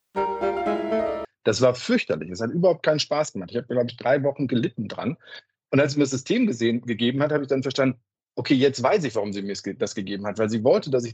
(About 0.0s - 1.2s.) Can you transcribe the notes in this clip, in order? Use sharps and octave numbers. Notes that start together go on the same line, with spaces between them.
G3 A#4 A#5
G3 F4 F5
F5
G#3 E4 E5
A3 E5
D#5
D5